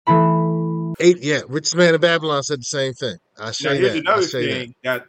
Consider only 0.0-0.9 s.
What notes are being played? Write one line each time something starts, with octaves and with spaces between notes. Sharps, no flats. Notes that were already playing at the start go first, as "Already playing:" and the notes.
E3 A3 E4 B5